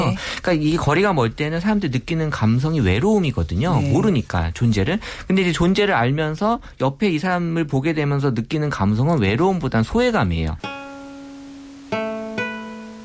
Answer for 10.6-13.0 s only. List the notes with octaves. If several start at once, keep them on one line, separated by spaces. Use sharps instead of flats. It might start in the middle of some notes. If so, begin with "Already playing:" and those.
C#4
A3
B4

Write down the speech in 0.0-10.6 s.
네. 그러니까 이 거리가 멀 때는 사람들이 느끼는 감성이 외로움이거든요. 네. 모르니까 존재를. 근데 이제 존재를 알면서 옆에 이 사람을 보게 되면서 느끼는 감성은 외로움보단 소외감이에요.